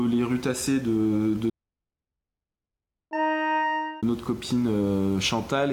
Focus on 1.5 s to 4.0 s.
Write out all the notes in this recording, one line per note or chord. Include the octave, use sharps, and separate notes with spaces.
D#4 A#5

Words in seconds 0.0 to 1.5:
les rutacées de,